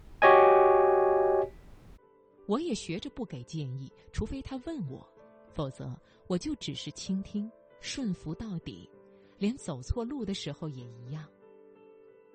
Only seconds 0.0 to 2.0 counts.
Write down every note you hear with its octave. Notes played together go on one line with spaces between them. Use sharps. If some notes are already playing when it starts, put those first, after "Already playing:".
F#4 G4 C#5 D#5 G#5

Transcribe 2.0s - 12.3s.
我也学着不给建议，除非他问我，否则我就只是倾听，顺服到底，连走错路的时候也一样。